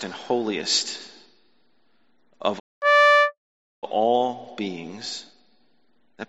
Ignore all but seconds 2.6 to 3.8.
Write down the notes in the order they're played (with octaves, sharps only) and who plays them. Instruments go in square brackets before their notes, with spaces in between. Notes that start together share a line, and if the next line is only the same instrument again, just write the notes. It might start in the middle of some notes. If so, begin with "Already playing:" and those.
[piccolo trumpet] D5